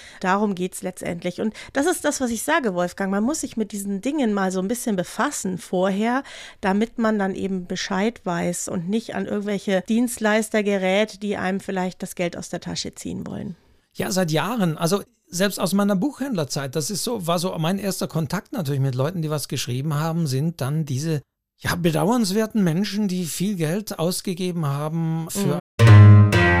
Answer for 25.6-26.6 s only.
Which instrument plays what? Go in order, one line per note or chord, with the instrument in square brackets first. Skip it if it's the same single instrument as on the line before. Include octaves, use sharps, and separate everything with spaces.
[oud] A#2
G#2
F2 F3